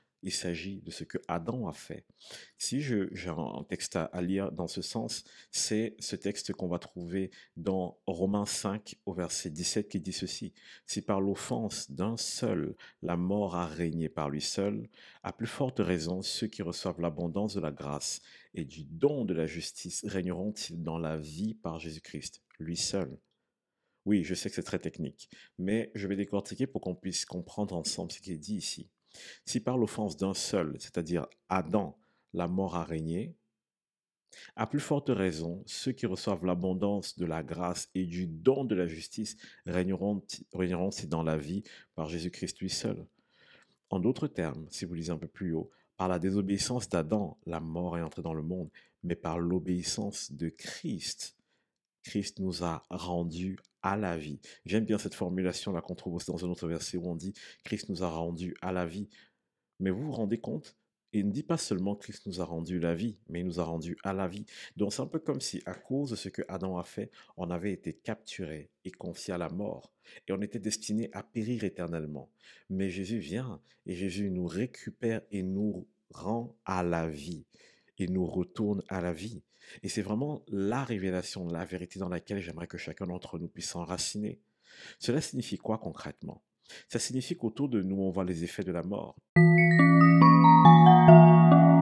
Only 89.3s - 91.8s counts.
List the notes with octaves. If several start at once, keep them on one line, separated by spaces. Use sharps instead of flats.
E3 B6
C#7
A#6
C#4 B6
D#6
A#3 C#6
A#5
E3 G#5
F#5
E3 E5
C#4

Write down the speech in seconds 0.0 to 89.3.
il s'agit de ce que Adam a fait. Si j'ai un texte à, lire dans ce sens, c'est ce texte qu'on va trouver dans Romains 5 au verset 17 qui dit ceci. Si par l'offense d'un seul, la mort a régné par lui seul, à plus forte raison, ceux qui reçoivent l'abondance de la grâce et du don de la justice régneront-ils dans la vie par Jésus-Christ, lui seul? Oui, je sais que c'est très technique, mais je vais décortiquer pour qu'on puisse comprendre ensemble ce qui est dit ici. Si par l'offense d'un seul, c'est-à-dire Adam, la mort a régné, à plus forte raison, ceux qui reçoivent l'abondance de la grâce et du don de la justice régneront, régneront dans la vie par Jésus-Christ lui seul. En d'autres termes, si vous lisez un peu plus haut, par la désobéissance d'Adam, la mort est entrée dans le monde, mais par l'obéissance de Christ, Christ nous a rendus à la vie. J'aime bien cette formulation-là qu'on trouve aussi dans un autre verset où on dit Christ nous a rendus à la vie. Mais vous vous rendez compte il ne dit pas seulement Christ nous a rendu la vie, mais il nous a rendu à la vie. Donc c'est un peu comme si, à cause de ce que Adam a fait, on avait été capturé et confié à la mort. Et on était destiné à périr éternellement. Mais Jésus vient et Jésus nous récupère et nous rend à la vie. Il nous retourne à la vie. Et c'est vraiment la révélation, la vérité dans laquelle j'aimerais que chacun d'entre nous puisse s'enraciner. Cela signifie quoi concrètement? Ça signifie qu'autour de nous, on voit les effets de la mort.